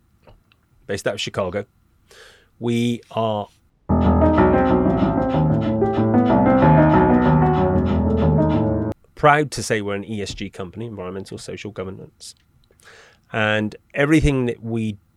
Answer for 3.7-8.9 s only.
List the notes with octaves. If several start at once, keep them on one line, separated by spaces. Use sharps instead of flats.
E1
E1
D#4
B1
C4
B1
A1
A1
C4
D#2
A2
A2
G4
A2
B3
C2
C4
D#2
D#4
B1
B3
D#2
F#4
F#2
E1
E1
A3
D#2
D#4
A2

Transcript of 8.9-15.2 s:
proud to say we're an ESG company, environmental social governance, and everything that we